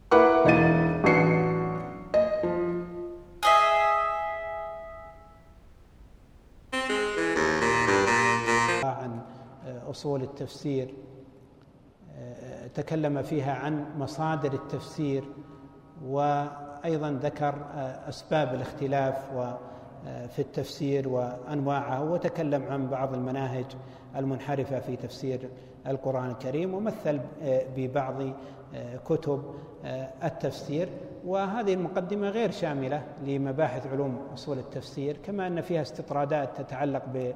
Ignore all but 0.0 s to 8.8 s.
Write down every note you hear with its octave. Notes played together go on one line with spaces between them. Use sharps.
E4 A#4 B4 E5 F#5 D6
E1 D#4 E4 F5 A6 D#7
A1 F#3 B3 D4 C7 C#7
D#5
F3
G#4 D#5 E5
C4
G#3
E3
D#2
A#2
G2
A#2
A#2
F3